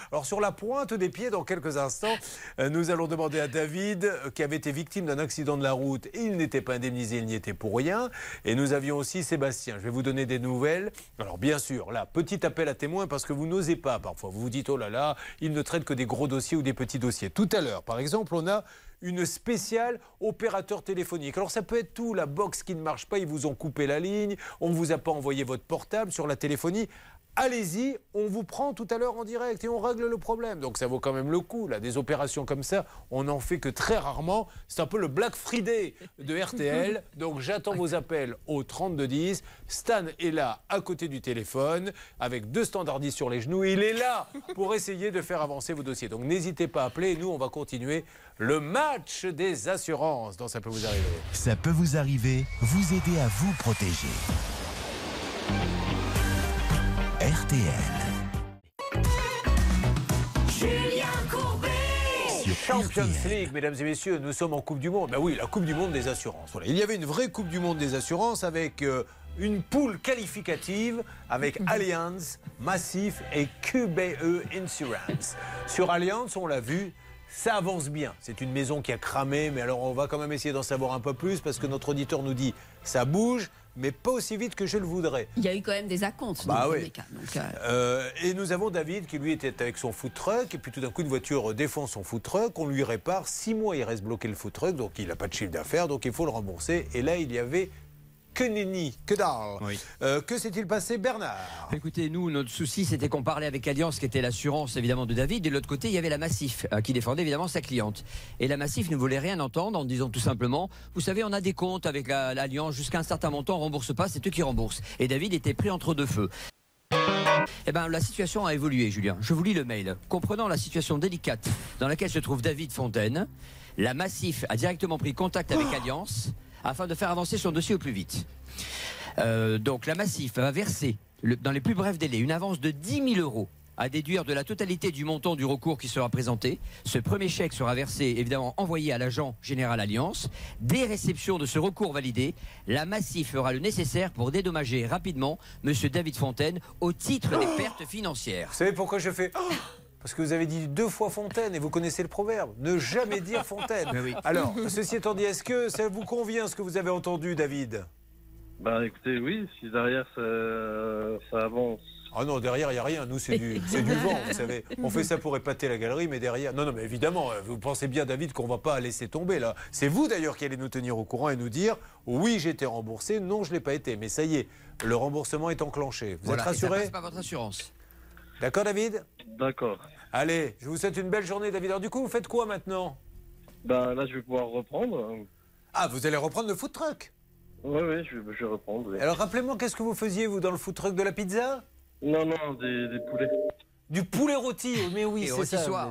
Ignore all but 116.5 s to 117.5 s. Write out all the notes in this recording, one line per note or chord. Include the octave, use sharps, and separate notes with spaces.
D#3 B3 C#5
G3
D#4 G4 B4 C#5 D5 A#5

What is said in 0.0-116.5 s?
Alors sur la pointe des pieds, dans quelques instants, euh, nous allons demander à David, euh, qui avait été victime d'un accident de la route. Il n'était pas indemnisé, il n'y était pour rien. Et nous avions aussi Sébastien. Je vais vous donner des nouvelles. Alors bien sûr, là, petit appel à témoins parce que vous n'osez pas parfois. Vous vous dites, oh là là, il ne traite que des gros dossiers ou des petits dossiers. Tout à l'heure, par exemple, on a une spéciale opérateur téléphonique. Alors ça peut être tout, la box qui ne marche pas, ils vous ont coupé la ligne, on ne vous a pas envoyé votre portable sur la téléphonie. Allez-y, on vous prend tout à l'heure en direct et on règle le problème. Donc ça vaut quand même le coup, là, des opérations comme ça, on n'en fait que très rarement. C'est un peu le Black Friday de RTL. Donc j'attends vos appels au 3210. Stan est là, à côté du téléphone, avec deux standardistes sur les genoux. Il est là pour essayer de faire avancer vos dossiers. Donc n'hésitez pas à appeler. Et nous, on va continuer le match des assurances. Donc ça peut vous arriver. Ça peut vous arriver, vous aider à vous protéger. RTL. Julien Courbet Champions League, mesdames et messieurs, nous sommes en Coupe du Monde. Ben oui, la Coupe du Monde des assurances. Voilà. Il y avait une vraie Coupe du Monde des assurances avec euh, une poule qualificative avec Allianz, Massif et QBE Insurance. Sur Allianz, on l'a vu. Ça avance bien. C'est une maison qui a cramé, mais alors on va quand même essayer d'en savoir un peu plus parce que notre auditeur nous dit ça bouge, mais pas aussi vite que je le voudrais. Il y a eu quand même des acomptes Bah dans oui. tous les cas. donc, euh, Euh, et nous avons David qui lui était avec son food truck et puis tout d'un coup une voiture défend son food truck, on lui répare, six mois il reste bloqué le food truck donc il n'a pas de chiffre d'affaires donc il faut le rembourser et là il y avait que nenni, que dalle. Euh, que s'est-il passé Bernard? Écoutez, nous, notre souci, c'était qu'on parlait avec Alliance, qui était l'assurance évidemment de David, et de l'autre côté, il y avait la Massif, euh, qui défendait évidemment sa cliente. Et la Massif ne voulait rien entendre en disant tout simplement, vous savez, on a des comptes avec la- l'Alliance jusqu'à un certain montant, on rembourse pas, c'est eux qui remboursent. Et David était pris entre deux feux.